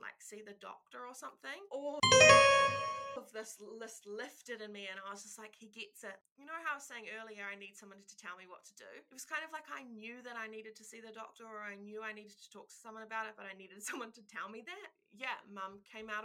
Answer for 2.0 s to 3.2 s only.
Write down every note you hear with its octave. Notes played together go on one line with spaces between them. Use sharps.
C6
C5
D#5
C#5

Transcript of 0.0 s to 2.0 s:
like see the doctor or something. All